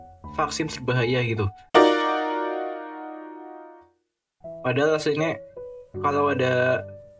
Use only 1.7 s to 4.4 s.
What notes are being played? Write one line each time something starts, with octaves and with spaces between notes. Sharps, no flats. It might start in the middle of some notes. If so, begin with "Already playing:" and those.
D#4 F4 F#4 A#4 D5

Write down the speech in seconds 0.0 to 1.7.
vaksin berbahaya gitu.